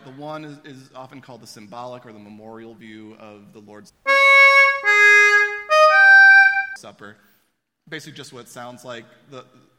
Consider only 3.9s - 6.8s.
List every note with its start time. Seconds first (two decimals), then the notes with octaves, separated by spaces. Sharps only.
4.08 C#5
4.86 G#4
5.71 D#5
5.92 G5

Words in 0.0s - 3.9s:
The one is, is often called the symbolic or the memorial view of the Lord's